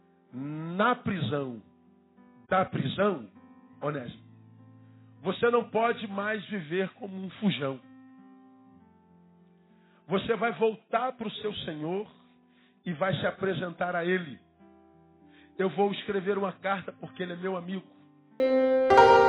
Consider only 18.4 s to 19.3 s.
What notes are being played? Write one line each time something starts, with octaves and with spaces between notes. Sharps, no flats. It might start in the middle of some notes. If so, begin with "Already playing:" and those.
Already playing: C4
G4
A#4